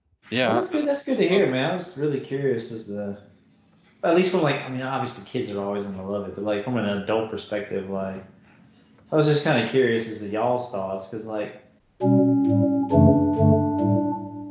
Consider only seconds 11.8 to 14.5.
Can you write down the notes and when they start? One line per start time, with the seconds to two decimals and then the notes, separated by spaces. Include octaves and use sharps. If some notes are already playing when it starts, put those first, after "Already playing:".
12.02 B2 G3 C#4
12.47 A2 G3
12.91 F#2 C#3 E3 A3 D4
13.36 G2 D3 A3
13.80 A2 G3